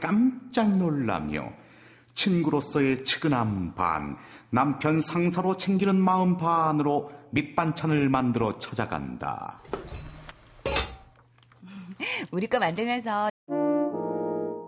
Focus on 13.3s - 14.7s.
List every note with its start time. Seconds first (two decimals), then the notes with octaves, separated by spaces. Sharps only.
13.48 D#3 D4 F4
13.91 A2 F3 A#3 D#4 G#4 A#4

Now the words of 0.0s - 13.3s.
깜짝 놀라며 친구로서의 측은함 반, 남편 상사로 챙기는 마음 반으로 밑반찬을 만들어 찾아간다. 우리 거 만들면서